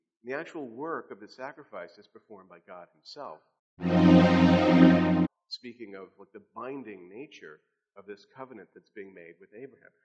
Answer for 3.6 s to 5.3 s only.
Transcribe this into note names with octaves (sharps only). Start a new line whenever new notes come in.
F#2 F3 C4 D#4